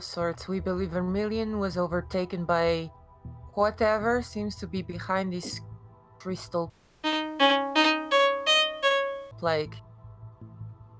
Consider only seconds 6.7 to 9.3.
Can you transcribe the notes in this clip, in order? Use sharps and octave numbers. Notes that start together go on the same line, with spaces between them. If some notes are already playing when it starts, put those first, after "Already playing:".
D#4
C#4
D#4
C#5
D#5
C#5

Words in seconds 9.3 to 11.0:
plague.